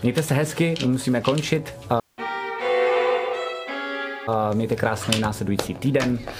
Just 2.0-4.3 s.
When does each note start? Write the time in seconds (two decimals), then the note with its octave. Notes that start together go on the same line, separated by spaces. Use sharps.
2.18 G4 A#4
2.59 F#4 G4 A4 B4 C5 F5
3.33 E5
3.67 C#4 G4 G#4